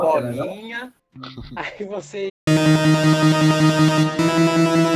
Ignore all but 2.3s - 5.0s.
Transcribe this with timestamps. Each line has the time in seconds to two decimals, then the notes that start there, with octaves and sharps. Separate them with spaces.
2.47 D#3 D#4
4.19 E3 E4